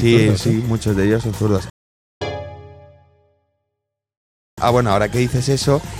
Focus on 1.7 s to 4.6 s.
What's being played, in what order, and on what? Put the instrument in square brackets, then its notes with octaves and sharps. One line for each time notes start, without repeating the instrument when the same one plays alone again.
[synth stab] F2 G#2 C#3 G#4 D5 G#5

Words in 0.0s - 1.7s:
sí, zurdos. sí, ¿eh? muchos de ellos son zurdos.